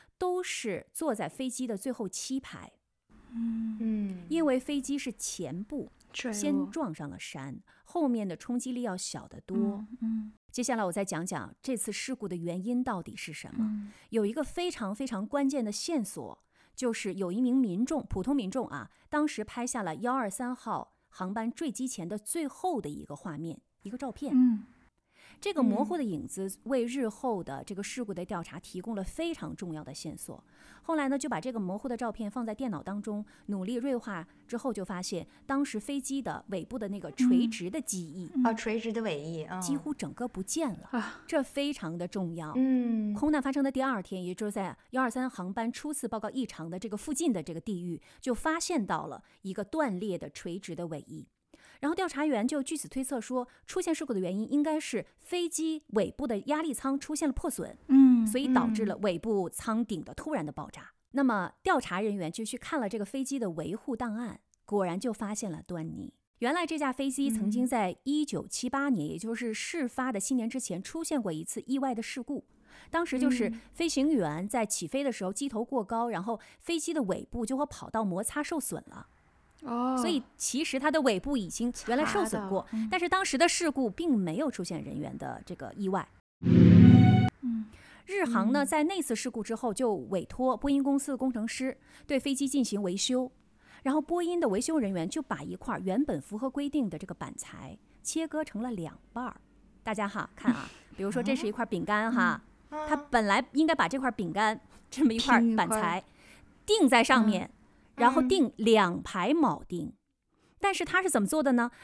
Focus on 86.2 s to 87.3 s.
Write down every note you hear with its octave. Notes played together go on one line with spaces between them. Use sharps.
F2 G#2 B2
F#5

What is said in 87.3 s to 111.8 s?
嗯，日航呢在那次事故之后就委托波音公司的工程师对飞机进行维修，然后波音的维修人员就把一块原本符合规定的这个板材切割成了两半儿。大家哈看啊， 比如说这是一块饼干哈，它本来应该把这块饼干这么一块拼一块板材钉在上面，然后钉两排铆钉。但是他是怎么做的呢？